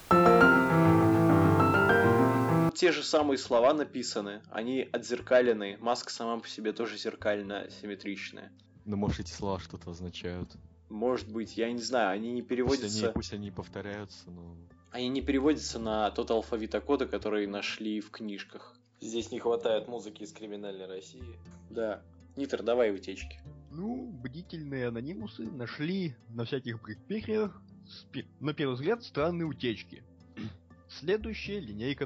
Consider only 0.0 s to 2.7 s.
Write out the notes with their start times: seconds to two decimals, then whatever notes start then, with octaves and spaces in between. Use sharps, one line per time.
0.11 F3 E6
0.26 A#3 E6
0.41 C3 F6
0.55 C3
0.70 E3
0.85 A2
1.00 A2
1.15 E3
1.29 G2
1.45 D3
1.60 C3 E6
1.74 G3 F6
1.89 A#3 G6
2.04 A#2
2.18 C3
2.34 C3
2.48 E3